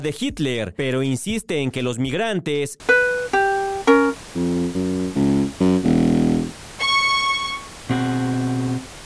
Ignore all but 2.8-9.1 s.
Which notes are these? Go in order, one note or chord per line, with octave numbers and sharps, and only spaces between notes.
B4
G4
C#4 A#4
F2
F#2
C#2
F#2
E1
C#6
B2 C4 F#4 G#4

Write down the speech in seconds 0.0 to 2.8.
de Hitler, pero insiste en que los migrantes